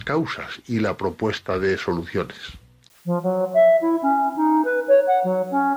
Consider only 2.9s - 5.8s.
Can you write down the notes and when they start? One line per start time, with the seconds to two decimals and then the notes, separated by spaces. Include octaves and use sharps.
3.05 F3
3.23 F#3
3.54 E5
3.81 E4
4.02 C#4
4.36 D#4
4.64 B4
4.88 C#5
5.07 F#5
5.24 F#3
5.50 C#4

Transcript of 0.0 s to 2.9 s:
causas y la propuesta de soluciones.